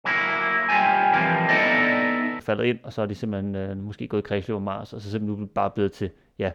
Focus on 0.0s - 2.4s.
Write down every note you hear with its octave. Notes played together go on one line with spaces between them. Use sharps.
F#3 A#3 E4
D#2 G3 F4 G4 G#5
E3 F3 G3 A#3 C4
B3 D#4 E4 A4 D5 D#5